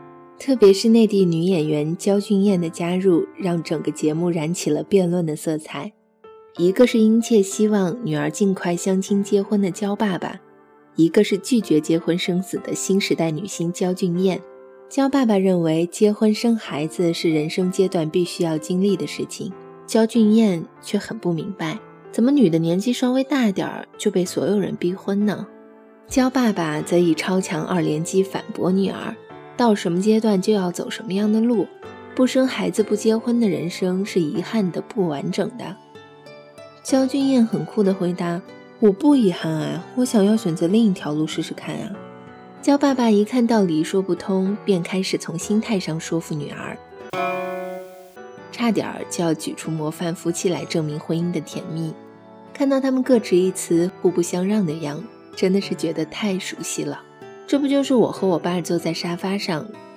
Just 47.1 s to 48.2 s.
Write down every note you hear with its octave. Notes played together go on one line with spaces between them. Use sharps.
F#3 F4